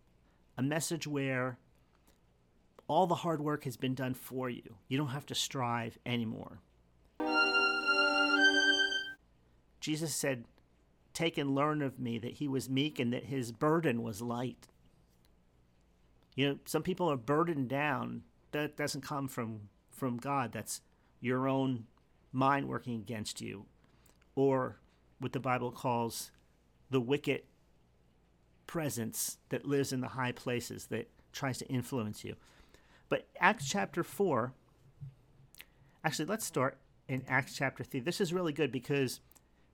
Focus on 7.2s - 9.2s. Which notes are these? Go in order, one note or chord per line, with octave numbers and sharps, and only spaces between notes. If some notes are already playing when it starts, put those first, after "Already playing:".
Already playing: B3 D#4 G4
F6
D4 G4 F6
G6